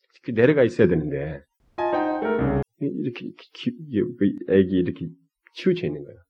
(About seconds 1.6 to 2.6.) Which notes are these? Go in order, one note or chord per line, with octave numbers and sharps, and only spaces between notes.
F4 D#5 G#5 A5
D#4 C5 F#5 G5
A3 A#4
C2 C#3 C#4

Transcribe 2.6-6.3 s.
이렇게 애기 이렇게 치우쳐 있는 거예요.